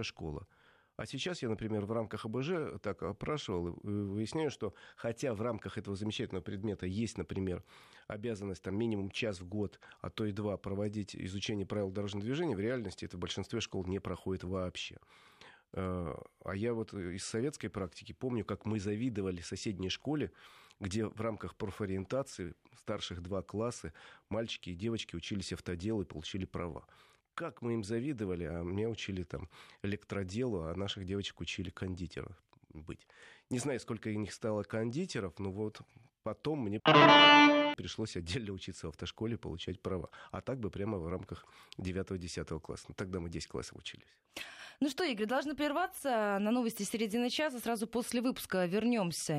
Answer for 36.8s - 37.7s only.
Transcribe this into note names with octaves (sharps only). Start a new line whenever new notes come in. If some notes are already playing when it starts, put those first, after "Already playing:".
D#3
D3
E4
D4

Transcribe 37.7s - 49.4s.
пришлось отдельно учиться в автошколе, получать права. А так бы прямо в рамках 9-10 класса. Ну, тогда мы 10 классов учились. Ну что, Игорь, должны прерваться на новости середины часа. Сразу после выпуска вернемся